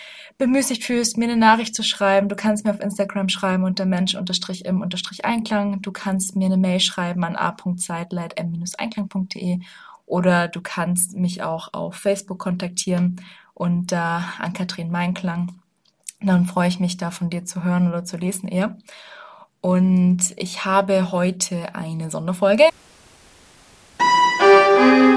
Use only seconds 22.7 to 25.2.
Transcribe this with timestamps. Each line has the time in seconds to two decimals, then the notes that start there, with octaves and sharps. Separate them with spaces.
24.00 B5
24.39 G4 D5
24.77 C4 G#4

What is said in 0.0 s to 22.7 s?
bemüßigt fühlst, mir eine Nachricht zu schreiben, du kannst mir auf Instagram schreiben unter mensch-im-einklang. Du kannst mir eine Mail schreiben an a.zeitleit-einklang.de oder du kannst mich auch auf Facebook kontaktieren unter an Kathrin Meinklang dann freue ich mich da von dir zu hören oder zu lesen eher. Und ich habe heute eine Sonderfolge.